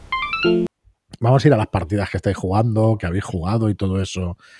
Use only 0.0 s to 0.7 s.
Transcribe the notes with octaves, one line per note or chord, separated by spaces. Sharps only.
C6
D6
E6
F3 A3 F6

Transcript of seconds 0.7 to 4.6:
Vamos a ir a las partidas que estáis jugando, que habéis jugado y todo eso